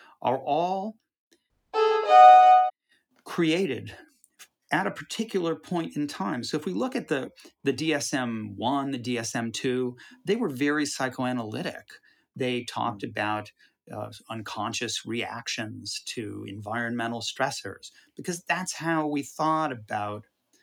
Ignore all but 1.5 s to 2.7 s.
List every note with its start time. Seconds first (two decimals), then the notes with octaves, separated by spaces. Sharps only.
1.74 G#4 A4
2.06 D#5 F#5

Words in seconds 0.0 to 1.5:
are all